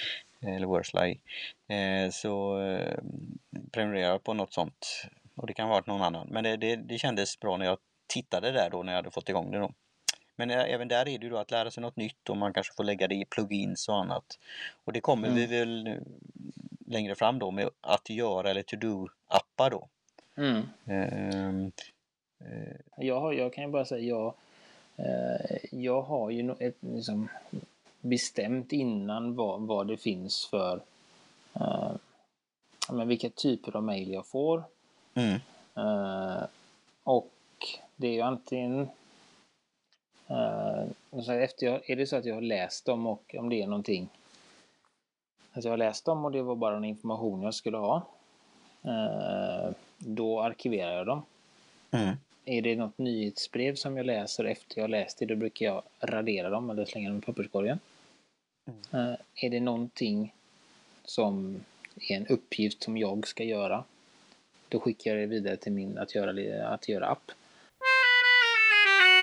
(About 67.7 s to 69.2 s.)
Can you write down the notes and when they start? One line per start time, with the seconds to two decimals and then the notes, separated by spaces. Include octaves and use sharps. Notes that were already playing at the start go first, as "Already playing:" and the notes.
67.84 C5
68.03 B4
68.23 B4
68.42 A#4
68.57 A4
68.71 G#4
68.85 G4
68.99 F#4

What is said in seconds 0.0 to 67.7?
eller Worsley. Eh, så eh, prenumererar på något sånt och det kan ha varit någon annan. Men det, det, det kändes bra när jag tittade där då när jag hade fått igång det då. Men även där är det ju då att lära sig något nytt och man kanske får lägga det i plugins och annat. Och det kommer mm. vi väl längre fram då med att göra eller to-do-appar då. Mm. Uh, uh, jag, jag kan ju bara säga, jag, uh, jag har ju ett, liksom, bestämt innan vad, vad det finns för men vilka typer av mail jag får. Mm. Uh, och det är ju antingen uh, efter jag, är det så att jag har läst dem och om det är någonting att jag har läst dem och det var bara en information jag skulle ha. Uh, då arkiverar jag dem. Mm. Är det något nyhetsbrev som jag läser efter jag läst det, då brukar jag radera dem eller slänga dem i papperskorgen. Mm. är det någonting som är en uppgift som jag ska göra, då skickar jag det vidare till min att göra, att göra app.